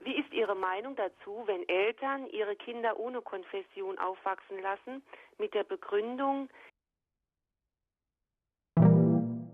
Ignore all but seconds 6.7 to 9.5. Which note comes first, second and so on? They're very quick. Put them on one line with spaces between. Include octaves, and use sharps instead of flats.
E3 A#2 G3 A#3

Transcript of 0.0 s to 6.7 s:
Wie ist Ihre Meinung dazu, wenn Eltern ihre Kinder ohne Konfession aufwachsen lassen, mit der Begründung,